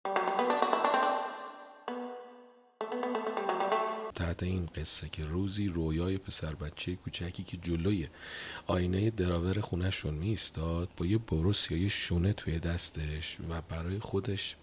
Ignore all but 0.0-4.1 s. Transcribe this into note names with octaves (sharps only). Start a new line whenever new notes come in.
G3
F#3
G3
B3
D4
F#4
E4
D4
C4
D4
B3
A3
B3
B3
A3
A3
G3
F#3
G3
A3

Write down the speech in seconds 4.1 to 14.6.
تحت این قصه که روزی رویای پسر بچه کوچکی که جلوی آینه دراور خونهشون میستاد با یه بروس یا یه شونه توی دستش و برای خودش